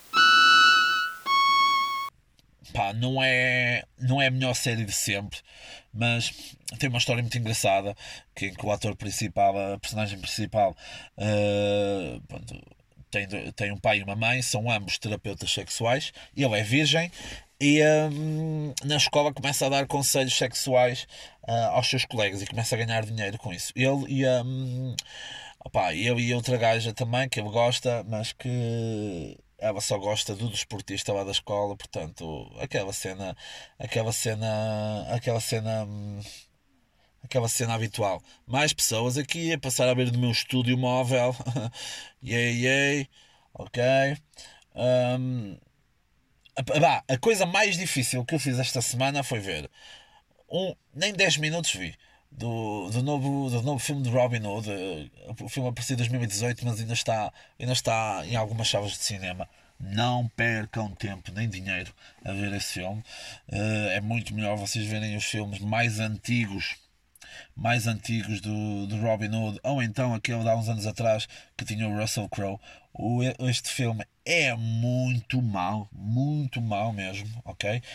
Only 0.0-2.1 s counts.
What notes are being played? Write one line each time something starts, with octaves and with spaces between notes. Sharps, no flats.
E6 F#6
C#6